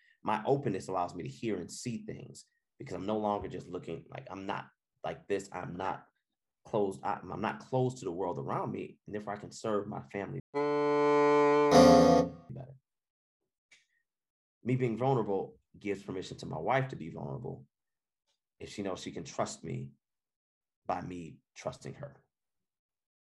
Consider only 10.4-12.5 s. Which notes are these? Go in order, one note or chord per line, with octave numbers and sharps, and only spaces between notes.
D3
E2 C#3 F3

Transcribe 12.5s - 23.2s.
better. Me being vulnerable gives permission to my wife to be vulnerable if she knows she can trust me by me trusting her.